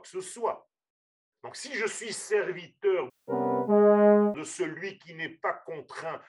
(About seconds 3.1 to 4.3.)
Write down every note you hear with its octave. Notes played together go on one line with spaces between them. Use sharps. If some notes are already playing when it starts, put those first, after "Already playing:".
C3 G3 B3 C#4 A#4 B4
G#3